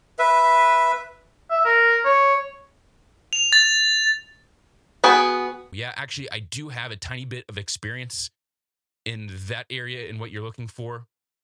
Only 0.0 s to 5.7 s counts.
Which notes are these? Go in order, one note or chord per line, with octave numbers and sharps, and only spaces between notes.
B4 E5
E5
A#4
C#5
F7
A6
B3 F#4 G#4 G5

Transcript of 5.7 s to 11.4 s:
Yeah, actually, I do have a tiny bit of experience in that area in what you're looking for.